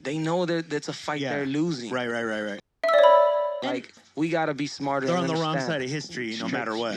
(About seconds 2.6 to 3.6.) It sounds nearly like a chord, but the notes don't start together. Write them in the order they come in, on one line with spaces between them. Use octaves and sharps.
E5 E6 D5 C#5 B5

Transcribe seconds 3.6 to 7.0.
Like we gotta be smarter. They're on the wrong side of history, no matter what.